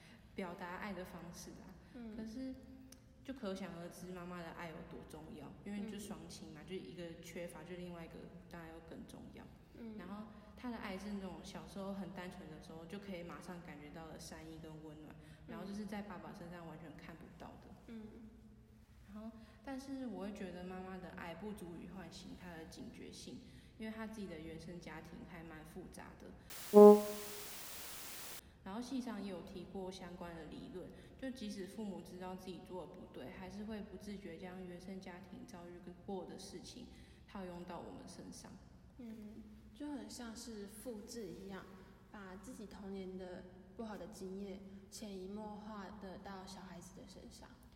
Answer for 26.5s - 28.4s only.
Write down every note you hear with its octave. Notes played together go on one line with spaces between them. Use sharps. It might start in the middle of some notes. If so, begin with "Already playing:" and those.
G#3